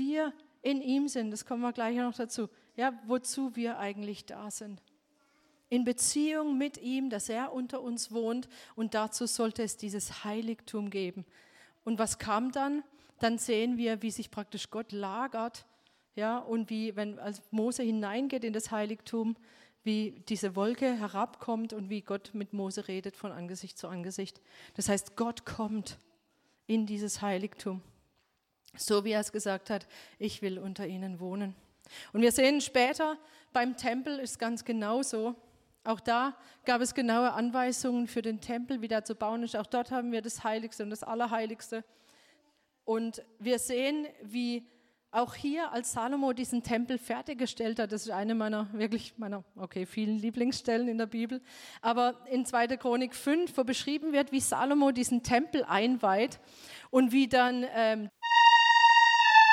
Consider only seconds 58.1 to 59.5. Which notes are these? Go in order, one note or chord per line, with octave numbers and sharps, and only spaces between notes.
A#5
A5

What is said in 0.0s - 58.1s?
wir in ihm sind. Das kommen wir gleich noch dazu. Ja, wozu wir eigentlich da sind. In Beziehung mit ihm, dass er unter uns wohnt und dazu sollte es dieses Heiligtum geben. Und was kam dann? Dann sehen wir, wie sich praktisch Gott lagert, ja, und wie, wenn als Mose hineingeht in das Heiligtum, wie diese Wolke herabkommt und wie Gott mit Mose redet von Angesicht zu Angesicht. Das heißt, Gott kommt in dieses Heiligtum, so wie er es gesagt hat, ich will unter ihnen wohnen. Und wir sehen später, beim Tempel ist ganz genauso. Auch da gab es genaue Anweisungen für den Tempel, wie der zu bauen ist. Auch dort haben wir das Heiligste und das Allerheiligste. Und wir sehen, wie auch hier, als Salomo diesen Tempel fertiggestellt hat, das ist eine meiner wirklich meiner, okay, vielen Lieblingsstellen in der Bibel, aber in 2. Chronik 5, wo beschrieben wird, wie Salomo diesen Tempel einweiht und wie dann ähm,